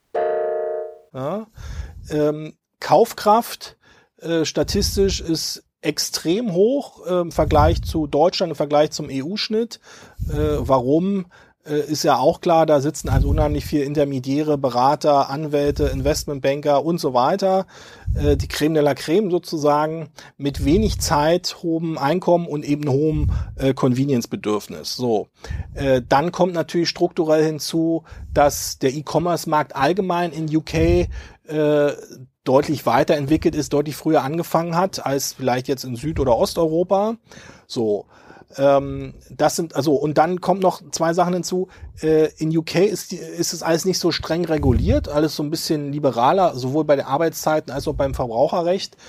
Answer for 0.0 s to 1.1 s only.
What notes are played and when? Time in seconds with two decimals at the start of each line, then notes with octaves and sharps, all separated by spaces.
0.14 F#4 A4 A#4 C#5 D#5 F5